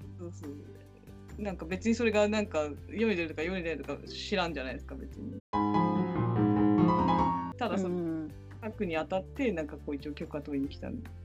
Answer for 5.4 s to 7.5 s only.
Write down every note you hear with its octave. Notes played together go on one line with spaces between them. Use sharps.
G#2 G#5 B5
F3 G#5 B5
F#3
A#2
G#2
G#2
F3 C#6
B5
F2 A#5
G#5 B5
F2 A#5 C#6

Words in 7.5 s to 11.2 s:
ただそのうん。書くにあたってなんかこう一応許可取りに来たん